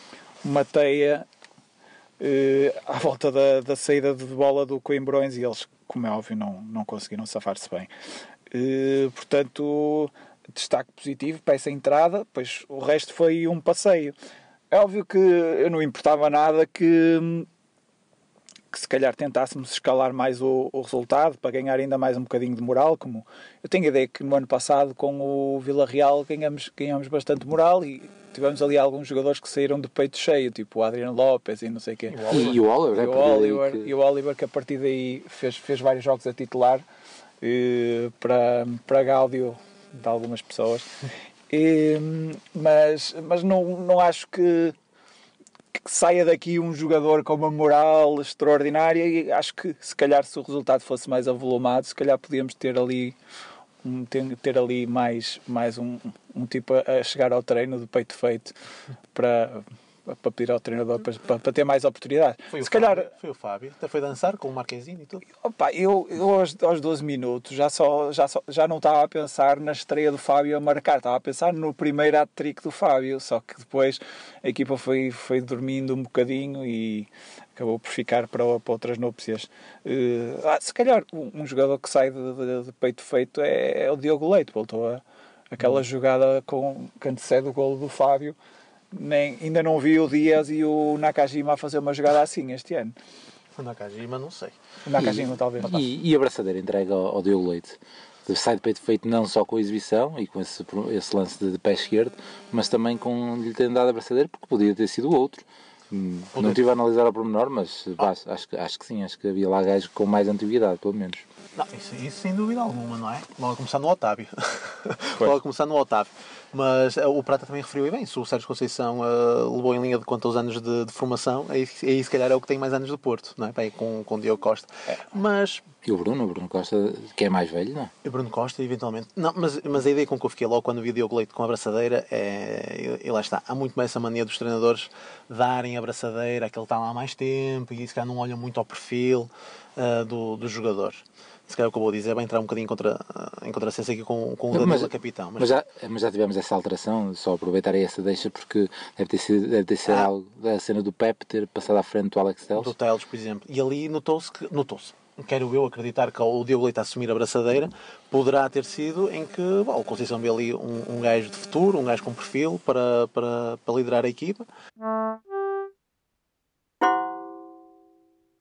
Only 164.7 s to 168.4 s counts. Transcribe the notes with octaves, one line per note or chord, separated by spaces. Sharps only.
A3
G4
E4 G4 C5 F#5 C6 D6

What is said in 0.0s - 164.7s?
uma teia eh, à volta da, da saída de bola do Coimbrões e eles, como é óbvio, não, não conseguiram safar-se bem. Eh, portanto, destaque positivo para essa entrada, pois o resto foi um passeio. É óbvio que eu não importava nada que, que se calhar tentássemos escalar mais o, o resultado para ganhar ainda mais um bocadinho de moral, como eu tenho a ideia que no ano passado com o Vila Real ganhamos, ganhamos bastante moral e tivemos ali alguns jogadores que saíram de peito cheio, tipo o Adriano Lopes e não sei o quê. E, e o Oliver, E o porque daí Oliver, que- e o Oliver que a partir daí fez, fez vários jogos a titular eh, para, para gáudio de algumas pessoas. Mas mas não, não acho que, que saia daqui um jogador com uma moral extraordinária e acho que se calhar se o resultado fosse mais avolumado, se calhar podíamos ter ali um, ter, ter ali mais, mais um, um tipo a, a chegar ao treino de peito feito para, para pedir ao treinador para, para, ter mais oportunidades. Foi, se o calhar Fábio, foi o Fábio. Até foi dançar com o Marquezinho e tudo. Opa, eu, eu aos, aos 12 minutos já, só, já, só, já não estava a pensar na estreia do Fábio a marcar, estava a pensar no primeiro hat-trick do Fábio, só que depois a equipa foi, foi dormindo um bocadinho e acabou por ficar para, para outras núpcias. Eh, ah, se calhar um, um jogador que sai de, de- de peito feito é, é o Diogo Leite, voltou a aquela jogada com, que antecede o golo do Fábio nem, ainda não vi o Dias e o Nakajima a fazer uma jogada assim este ano. O Nakajima, não sei. O Nakajima, talvez. E, e a braçadeira entregue ao, ao Diogo Leite. Sai de peito feito não só com a exibição e com esse, esse lance de, de pé esquerdo, mas também com lhe terem dado a braçadeira, porque podia ter sido outro. Hum, Não estive a analisar ao pormenor, mas pá, acho, que- acho que sim, acho que havia lá gajos com mais antiguidade, pelo menos. Não, isso, isso sem dúvida alguma, não é? Logo a começar no Otávio. Logo a começar no Otávio. Mas eh, o Prata também referiu e bem, se o Sérgio Conceição eh, levou em linha de conta os anos de, de formação, aí, aí se calhar é o que tem mais anos de Porto, não é? Bem, com, com o Diogo Costa. Mas E o Bruno, o Bruno Costa, que é mais velho, não é? E Bruno Costa, eventualmente. Não, mas, mas a ideia com que eu fiquei logo quando vi o Diogo Leite com a abraçadeira é. E lá está. Há muito mais essa mania dos treinadores darem a abraçadeira, aquele está lá há mais tempo e se calhar não olham muito ao perfil ah, do, do jogador. Se calhar o que eu vou dizer vai entrar um bocadinho em contra, em contrassenso aqui com, com o Danilo a capitão. mas, já, mas já tivemos essa alteração, só aproveitar essa deixa, porque deve ter sido, deve ter sido Ah. algo da cena do Pep ter passado à frente do Alex Telles. do Teles, por exemplo. E ali notou-se que. Notou-se. Quero eu acreditar que o Diogo Leite a assumir a braçadeira poderá ter sido em que bom, o Conceição vê ali um, um gajo de futuro, um gajo com perfil para, para, para liderar a equipa.